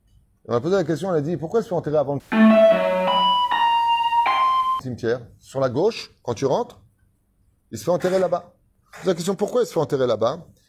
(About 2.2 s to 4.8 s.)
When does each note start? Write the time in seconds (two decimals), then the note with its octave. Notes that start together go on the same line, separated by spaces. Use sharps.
2.33 A3
2.51 E5
2.72 F#3
3.08 B5
3.52 A#5
4.27 C6